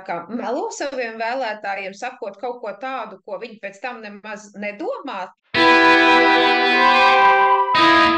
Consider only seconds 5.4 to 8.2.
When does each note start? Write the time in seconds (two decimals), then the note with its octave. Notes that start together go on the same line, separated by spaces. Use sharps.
5.55 B3 E4 G4 B4
6.75 G4 C5 B5
7.75 A#3 D#4 E4 D#6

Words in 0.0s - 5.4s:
melo saviem vēlētājiem, sakot kaut ko tādu, ko viņi pēc tam nemaz nedomā.